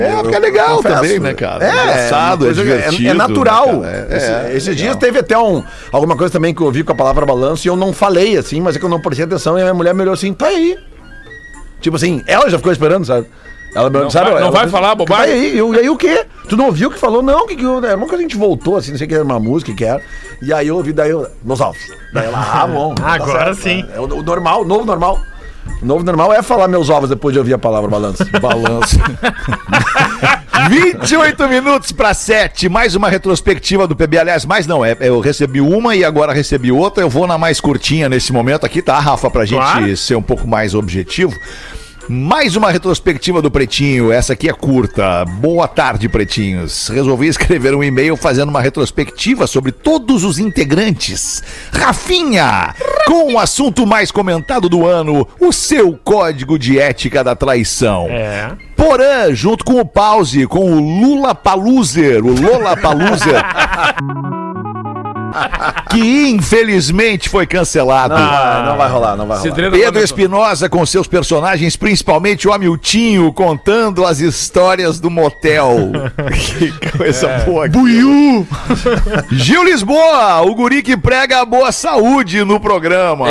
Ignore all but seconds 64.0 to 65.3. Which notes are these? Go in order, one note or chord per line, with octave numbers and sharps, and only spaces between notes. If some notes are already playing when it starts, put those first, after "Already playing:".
Already playing: C#3
F#4
E4
F#3 F#4
E4
A2 F#4
G#4
F#4
D4 G#4
F#4
G#4
A2 F#4